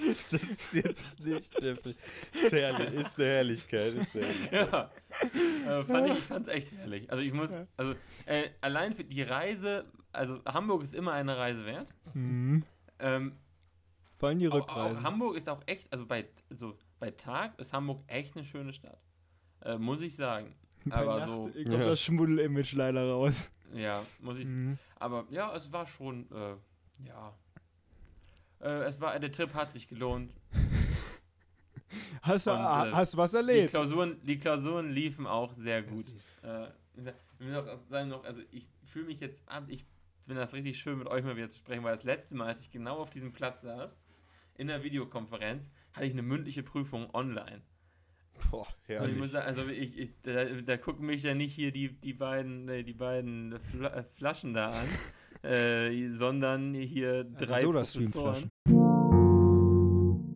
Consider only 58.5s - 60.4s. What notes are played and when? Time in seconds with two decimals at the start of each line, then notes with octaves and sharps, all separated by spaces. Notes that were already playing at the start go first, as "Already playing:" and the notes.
58.66 D3 F3 A#3
59.12 F#2 F4